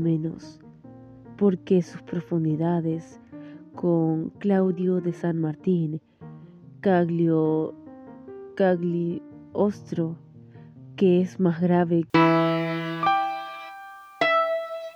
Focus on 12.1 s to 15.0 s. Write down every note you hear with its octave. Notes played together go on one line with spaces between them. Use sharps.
E3 E4
G5 D6
E5